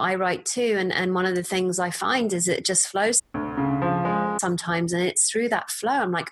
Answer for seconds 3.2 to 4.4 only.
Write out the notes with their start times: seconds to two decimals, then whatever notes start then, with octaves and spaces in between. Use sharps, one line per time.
3.34 D2
3.57 C#3
3.82 F3
4.05 G#3